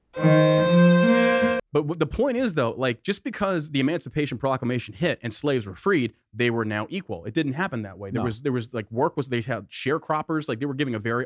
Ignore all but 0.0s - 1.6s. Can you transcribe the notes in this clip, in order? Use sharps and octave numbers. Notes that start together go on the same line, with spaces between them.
D#3 C5
F3
A#3